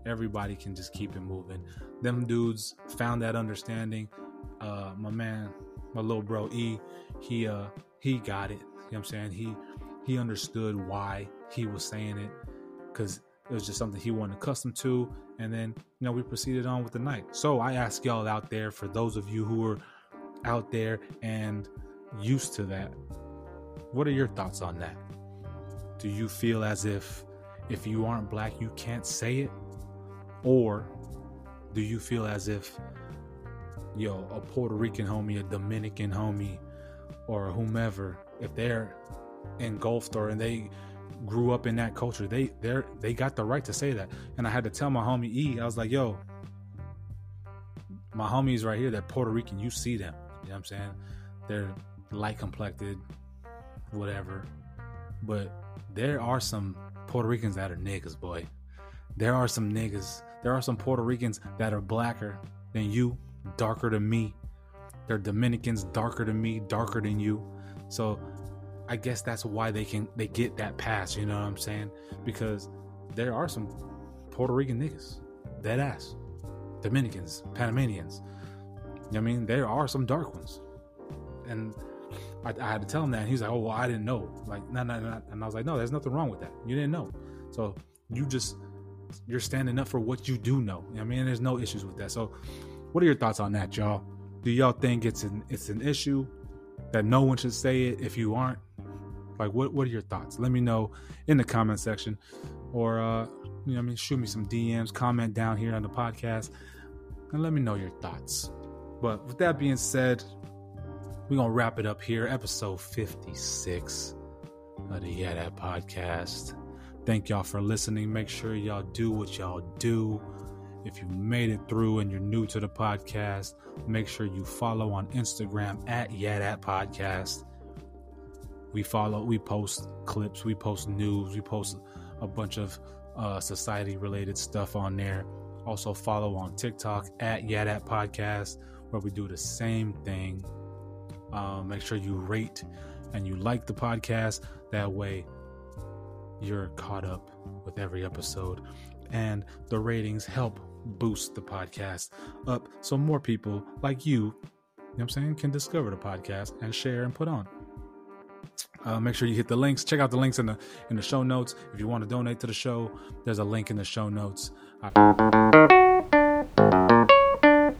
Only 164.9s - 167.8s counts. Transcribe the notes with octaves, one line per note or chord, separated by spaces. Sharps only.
G#2
A2
A2
D#3
F#4
D4
G#1
F#2
A#2
C#5
D4